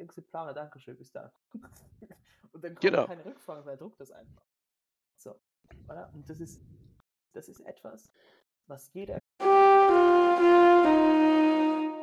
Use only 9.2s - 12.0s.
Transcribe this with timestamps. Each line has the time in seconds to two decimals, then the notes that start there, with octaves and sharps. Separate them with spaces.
9.43 G4
9.92 F4
10.40 F4
10.89 D#4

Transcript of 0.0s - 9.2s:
Exemplare, Dankeschön, bis dann. und dann kommt genau. keine Rückfrage, weil er druckt das einfach. So, oder? Und das ist, das ist etwas, was jeder